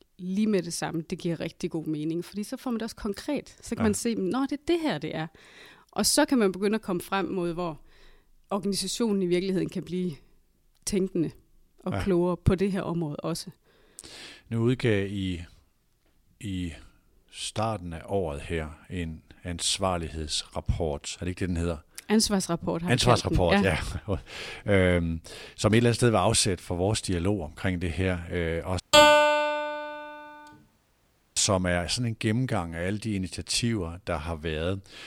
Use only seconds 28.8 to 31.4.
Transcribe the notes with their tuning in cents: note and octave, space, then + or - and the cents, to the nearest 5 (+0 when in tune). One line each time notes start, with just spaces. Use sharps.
D4 +25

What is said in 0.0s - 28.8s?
lige med det samme, det giver rigtig god mening, fordi så får man det også konkret. Så kan ja. man se, nå, det er det her, det er. Og så kan man begynde at komme frem mod, hvor organisationen i virkeligheden kan blive tænkende og ja. klogere på det her område også. Nu udgav I i starten af året her en ansvarlighedsrapport. Er det ikke det, den hedder? Ansvarsrapport. Har Ansvarsrapport, ja. ja. øhm, som et eller andet sted var afsæt for vores dialog omkring det her, øh, og